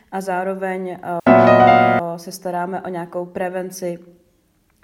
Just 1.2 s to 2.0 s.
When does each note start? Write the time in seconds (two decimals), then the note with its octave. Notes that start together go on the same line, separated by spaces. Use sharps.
1.26 A#2 F#3 B3 E5
1.47 D#5
1.60 F#5
1.67 F5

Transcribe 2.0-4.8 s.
se staráme o nějakou prevenci